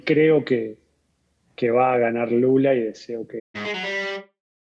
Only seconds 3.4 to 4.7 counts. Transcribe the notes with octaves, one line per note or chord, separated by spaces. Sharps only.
G#2
G#3
F#3
G3